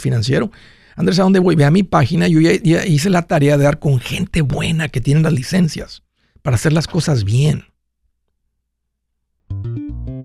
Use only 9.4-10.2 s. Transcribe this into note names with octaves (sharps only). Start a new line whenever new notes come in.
G2
A#2
D4
A#1
C3